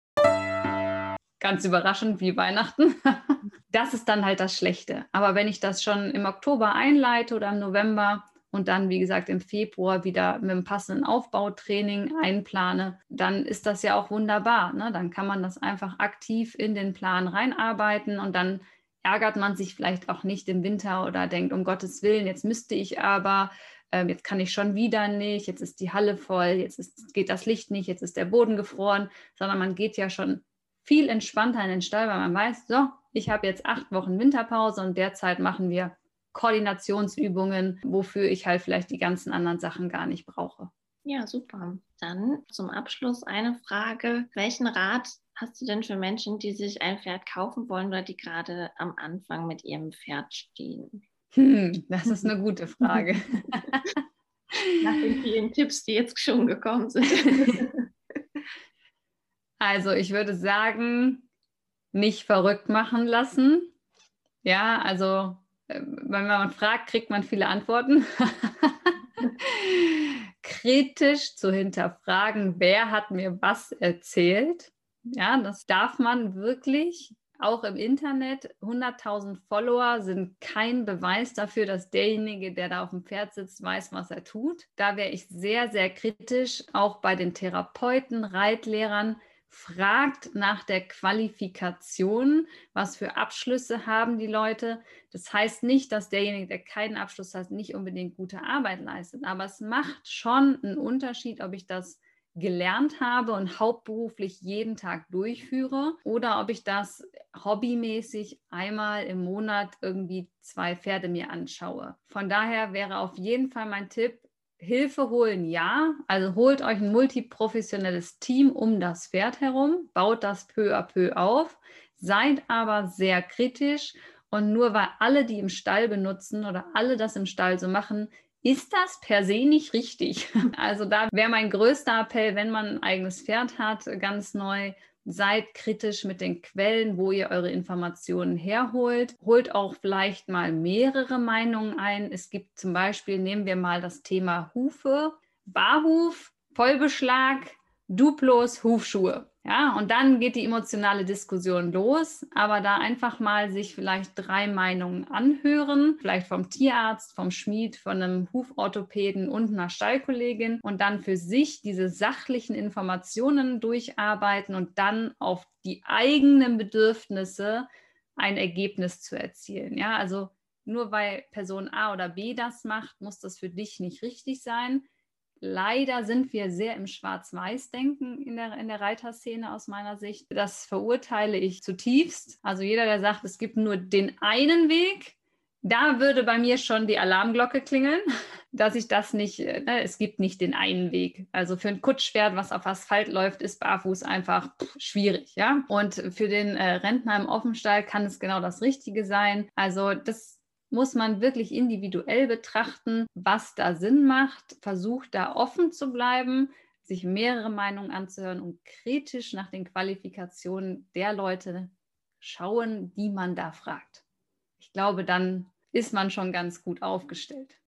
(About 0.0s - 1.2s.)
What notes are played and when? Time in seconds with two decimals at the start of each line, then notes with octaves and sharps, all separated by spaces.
0.17 D5
0.24 G2 E5
0.64 G2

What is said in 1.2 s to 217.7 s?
Ganz überraschend wie Weihnachten. das ist dann halt das Schlechte. Aber wenn ich das schon im Oktober einleite oder im November, und dann, wie gesagt, im Februar wieder mit einem passenden Aufbautraining einplane, dann ist das ja auch wunderbar. Ne? Dann kann man das einfach aktiv in den Plan reinarbeiten und dann ärgert man sich vielleicht auch nicht im Winter oder denkt, um Gottes Willen, jetzt müsste ich aber, ähm, jetzt kann ich schon wieder nicht, jetzt ist die Halle voll, jetzt ist, geht das Licht nicht, jetzt ist der Boden gefroren, sondern man geht ja schon viel entspannter in den Stall, weil man weiß, so, ich habe jetzt acht Wochen Winterpause und derzeit machen wir Koordinationsübungen, wofür ich halt vielleicht die ganzen anderen Sachen gar nicht brauche. Ja, super. Dann zum Abschluss eine Frage. Welchen Rat hast du denn für Menschen, die sich ein Pferd kaufen wollen oder die gerade am Anfang mit ihrem Pferd stehen? Hm, das ist eine gute Frage. Nach den vielen Tipps, die jetzt schon gekommen sind. Also ich würde sagen, nicht verrückt machen lassen. Ja, also wenn man fragt, kriegt man viele Antworten. Kritisch zu hinterfragen, wer hat mir was erzählt. Ja, das darf man wirklich. Auch im Internet, 100.000 Follower sind kein Beweis dafür, dass derjenige, der da auf dem Pferd sitzt, weiß, was er tut. Da wäre ich sehr, sehr kritisch, auch bei den Therapeuten, Reitlehrern fragt nach der Qualifikation, was für Abschlüsse haben die Leute. Das heißt nicht, dass derjenige, der keinen Abschluss hat, nicht unbedingt gute Arbeit leistet, aber es macht schon einen Unterschied, ob ich das gelernt habe und hauptberuflich jeden Tag durchführe oder ob ich das hobbymäßig einmal im Monat irgendwie zwei Pferde mir anschaue. Von daher wäre auf jeden Fall mein Tipp, Hilfe holen, ja. Also holt euch ein multiprofessionelles Team um das Pferd herum, baut das peu à peu auf, seid aber sehr kritisch und nur weil alle die im Stall benutzen oder alle das im Stall so machen, ist das per se nicht richtig. Also da wäre mein größter Appell, wenn man ein eigenes Pferd hat, ganz neu, Seid kritisch mit den Quellen, wo ihr eure Informationen herholt. Holt auch vielleicht mal mehrere Meinungen ein. Es gibt zum Beispiel, nehmen wir mal das Thema Hufe, Barhuf, Vollbeschlag, Duplos, Hufschuhe. Ja, und dann geht die emotionale Diskussion los, aber da einfach mal sich vielleicht drei Meinungen anhören, vielleicht vom Tierarzt, vom Schmied, von einem Huforthopäden und einer Stallkollegin und dann für sich diese sachlichen Informationen durcharbeiten und dann auf die eigenen Bedürfnisse ein Ergebnis zu erzielen. Ja, also nur weil Person A oder B das macht, muss das für dich nicht richtig sein. Leider sind wir sehr im Schwarz-Weiß-Denken in der, in der Reiterszene aus meiner Sicht. Das verurteile ich zutiefst. Also jeder, der sagt, es gibt nur den einen Weg, da würde bei mir schon die Alarmglocke klingeln, dass ich das nicht, äh, ne, es gibt nicht den einen Weg. Also für ein Kutschpferd, was auf Asphalt läuft, ist barfuß einfach pff, schwierig, ja. Und für den äh, Rentner im Offenstall kann es genau das Richtige sein. Also das muss man wirklich individuell betrachten, was da Sinn macht, versucht da offen zu bleiben, sich mehrere Meinungen anzuhören und kritisch nach den Qualifikationen der Leute schauen, die man da fragt. Ich glaube, dann ist man schon ganz gut aufgestellt.